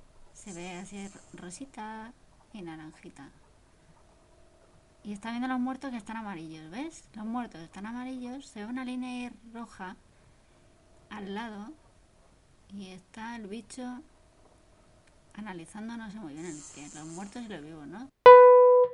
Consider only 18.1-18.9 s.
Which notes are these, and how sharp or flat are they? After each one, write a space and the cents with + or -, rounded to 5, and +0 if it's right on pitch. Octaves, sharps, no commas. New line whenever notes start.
B4 +10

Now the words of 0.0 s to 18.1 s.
Se ve así rosita y naranjita. Y está viendo los muertos que están amarillos, ¿ves? Los muertos están amarillos, se ve una línea roja al lado y está el bicho analizando, no sé muy bien el que, los muertos y los vivos, ¿no?